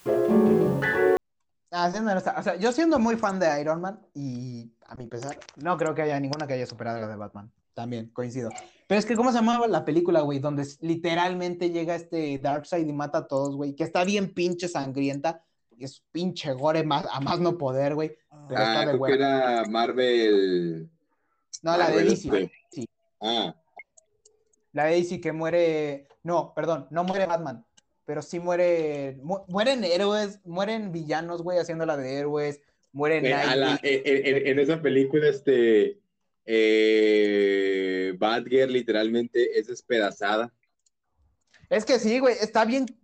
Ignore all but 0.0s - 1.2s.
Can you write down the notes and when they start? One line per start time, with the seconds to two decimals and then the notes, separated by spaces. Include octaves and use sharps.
0.06 F4 G#4 C5 D5 E5
0.28 F#3 G#3 A3 G4 G#4 D5
0.47 E3 G#3 E4 F#4 G#4
0.61 F#1 D5
0.82 F#6 G#6 A6 B6
0.93 C#4 F#4 A4 A#4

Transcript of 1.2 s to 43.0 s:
Ah, honesta, o sea, yo siendo muy fan de Iron Man y a mi pesar, no creo que haya ninguna que haya superado la de Batman. También, coincido. Pero es que, ¿cómo se llamaba la película, güey? Donde literalmente llega este Darkseid y mata a todos, güey. Que está bien pinche sangrienta. Es pinche gore más, a más no poder, güey. Ah, Pero está Ah, de que hueva. era Marvel. No, la de DC. este. Sí. Ah, La de Daisy que muere. No, perdón, no muere Batman. Pero sí muere. mu- mueren héroes, mueren villanos, güey, haciéndola de héroes. Mueren Eh, a la- Nightwing. en, en- en esa película, este. Eh, Batgirl literalmente es despedazada. Es que sí, güey, está bien